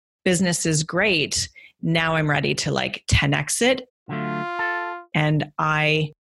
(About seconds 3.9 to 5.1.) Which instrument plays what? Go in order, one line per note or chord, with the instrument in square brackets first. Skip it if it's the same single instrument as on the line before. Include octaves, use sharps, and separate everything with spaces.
[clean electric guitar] D3 F#3 A3 [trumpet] F4
[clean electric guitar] A4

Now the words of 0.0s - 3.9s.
business is great. Now I'm ready to like 10x it.